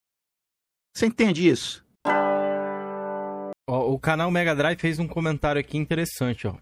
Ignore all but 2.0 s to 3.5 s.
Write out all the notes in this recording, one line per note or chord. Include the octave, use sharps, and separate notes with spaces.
D3 G3 A4 B4